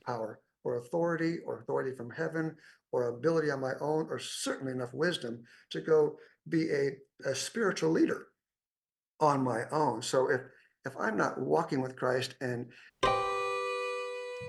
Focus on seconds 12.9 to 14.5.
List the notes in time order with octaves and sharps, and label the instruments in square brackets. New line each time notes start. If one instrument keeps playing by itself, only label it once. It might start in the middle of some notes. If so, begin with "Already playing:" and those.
[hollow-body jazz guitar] G4 G5 [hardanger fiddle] B4 [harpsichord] C5 D#5 [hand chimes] D6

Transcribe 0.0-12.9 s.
power or authority or authority from heaven or ability on my own or certainly enough wisdom to go be a, a spiritual leader. on my own. So if if I'm not walking with Christ and